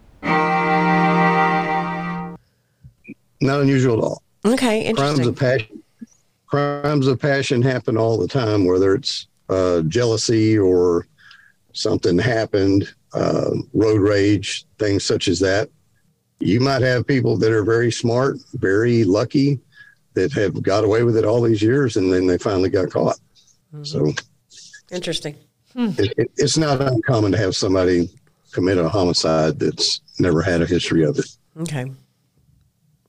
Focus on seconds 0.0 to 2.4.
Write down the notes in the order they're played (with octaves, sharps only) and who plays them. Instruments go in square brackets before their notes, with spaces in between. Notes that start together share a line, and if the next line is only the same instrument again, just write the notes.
[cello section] D#3 F3 G4